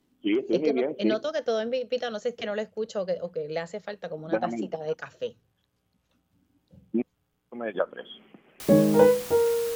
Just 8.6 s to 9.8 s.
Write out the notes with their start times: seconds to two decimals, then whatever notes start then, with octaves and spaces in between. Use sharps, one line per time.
8.68 D#3 G#3 C#5
8.94 A#4
8.99 B4
9.31 A#4